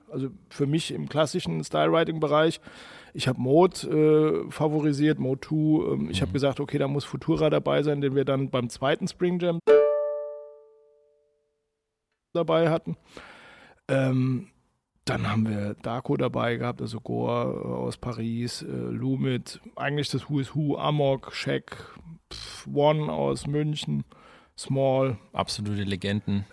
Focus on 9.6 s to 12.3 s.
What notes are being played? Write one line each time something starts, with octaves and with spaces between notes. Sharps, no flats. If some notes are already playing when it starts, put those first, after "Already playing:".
A4 D5